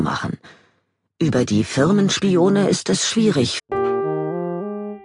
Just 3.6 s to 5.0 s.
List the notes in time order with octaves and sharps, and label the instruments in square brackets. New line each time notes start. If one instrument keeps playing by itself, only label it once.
[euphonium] A#2 [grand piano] G4
[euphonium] D#3
F3
G#3